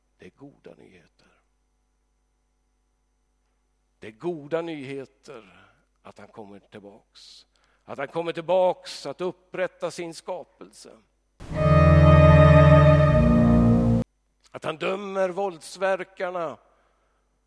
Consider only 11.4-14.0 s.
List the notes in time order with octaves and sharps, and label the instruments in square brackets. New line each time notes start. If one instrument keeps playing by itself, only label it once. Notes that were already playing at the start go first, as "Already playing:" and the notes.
[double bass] E2 [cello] D3 D#5
[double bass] A#1